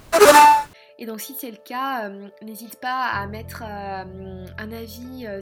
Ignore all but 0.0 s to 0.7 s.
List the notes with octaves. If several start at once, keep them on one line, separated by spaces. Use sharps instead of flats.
E5
G#4
D5
A5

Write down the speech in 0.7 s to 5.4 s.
Et donc si c'est le cas, euh, n'hésite pas à mettre euh, un avis euh,